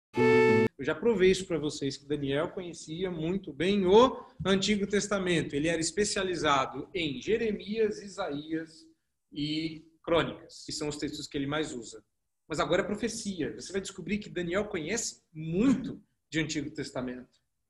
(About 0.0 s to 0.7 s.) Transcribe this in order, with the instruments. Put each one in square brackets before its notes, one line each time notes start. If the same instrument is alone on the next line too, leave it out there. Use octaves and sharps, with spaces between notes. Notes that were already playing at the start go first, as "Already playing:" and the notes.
[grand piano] B2 [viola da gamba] A4
[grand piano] B2
A2